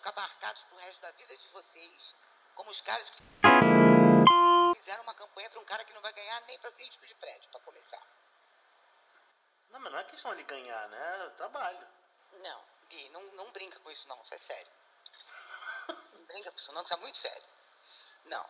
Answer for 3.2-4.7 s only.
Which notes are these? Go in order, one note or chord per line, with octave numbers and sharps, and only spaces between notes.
B3 C#4 E4 F4 G#4
D3 F3 G#3 A#3 E4
F4 C6